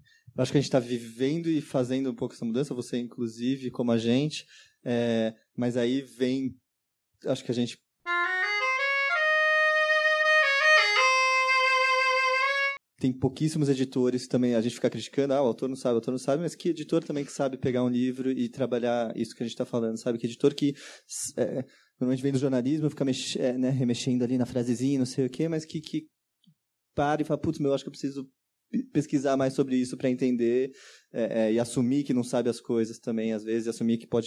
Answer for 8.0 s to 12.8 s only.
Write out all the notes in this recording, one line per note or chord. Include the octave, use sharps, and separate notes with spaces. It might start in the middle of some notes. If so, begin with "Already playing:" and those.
F4
F#4
G#4
C5
C#5
F5
D#5
D#5
C#5
D#5
G#4
C5
C#5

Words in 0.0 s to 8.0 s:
eu acho que a gente está vivendo e fazendo um pouco essa mudança, você inclusive, como a gente, é, mas aí vem, acho que a gente